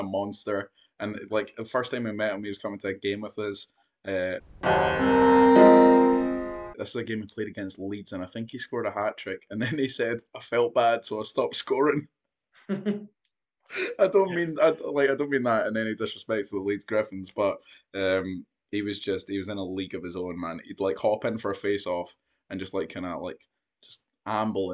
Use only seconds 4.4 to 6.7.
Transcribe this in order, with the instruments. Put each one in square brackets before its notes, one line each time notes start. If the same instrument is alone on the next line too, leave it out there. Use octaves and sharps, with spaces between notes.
[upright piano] F#1 D#2 [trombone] F#3
[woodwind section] G3 C4 [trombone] A#4
[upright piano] F3 G#3